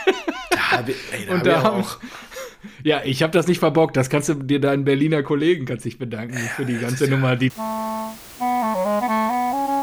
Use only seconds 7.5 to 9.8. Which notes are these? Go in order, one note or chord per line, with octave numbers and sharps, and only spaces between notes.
A3
B3
A3
F#3
G#3
B3
A3
B3
C#4
C#4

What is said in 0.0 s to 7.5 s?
Da hab ich, ey, da Und hab da haben- auch. Ja, ich habe das nicht verbockt. Das kannst du dir deinen Berliner Kollegen kannst dich bedanken für die ganze Nummer, die